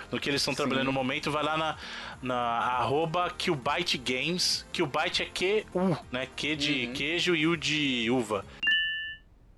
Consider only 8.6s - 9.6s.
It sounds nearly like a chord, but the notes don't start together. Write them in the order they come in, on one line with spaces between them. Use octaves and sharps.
F7 A6 F#7